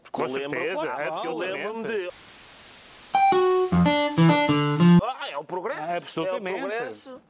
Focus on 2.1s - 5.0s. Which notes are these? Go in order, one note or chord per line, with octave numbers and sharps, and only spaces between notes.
G5
F#4
F2
D4
E3
D4
D3
F3